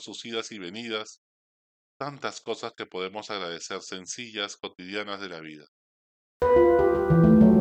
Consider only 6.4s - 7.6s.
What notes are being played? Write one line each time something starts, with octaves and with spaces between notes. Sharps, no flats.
B4
F4
G4
G4
E3
A3
F#3